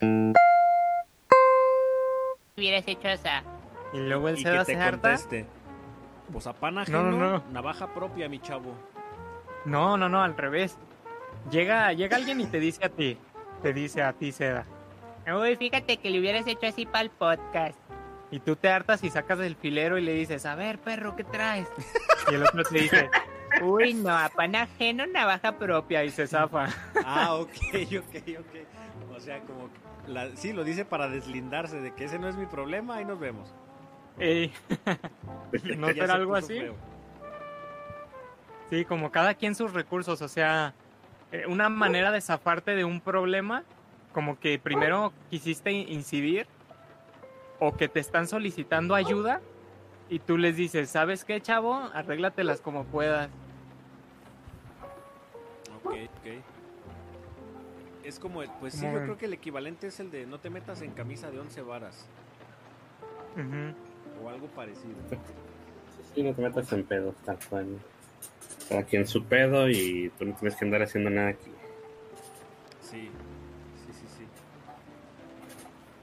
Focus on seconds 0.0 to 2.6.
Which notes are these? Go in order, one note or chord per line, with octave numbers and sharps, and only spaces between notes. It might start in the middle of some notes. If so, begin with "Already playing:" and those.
A2
F5
C5